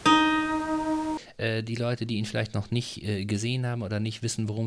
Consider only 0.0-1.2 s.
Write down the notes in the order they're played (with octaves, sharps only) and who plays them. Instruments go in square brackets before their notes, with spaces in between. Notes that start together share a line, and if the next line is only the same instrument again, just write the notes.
[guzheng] D#4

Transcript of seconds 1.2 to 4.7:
Äh, die Leute, die ihn vielleicht noch nicht äh, gesehen haben oder nicht wissen, worum